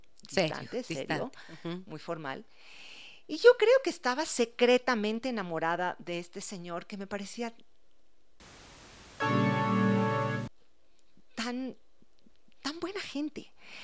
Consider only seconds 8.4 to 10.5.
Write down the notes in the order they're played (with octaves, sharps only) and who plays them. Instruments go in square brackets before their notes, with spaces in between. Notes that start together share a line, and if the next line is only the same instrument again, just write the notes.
[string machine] A#2 C#3 G3 [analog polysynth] D4 A4 C#5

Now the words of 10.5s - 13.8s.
tan, tan buena gente.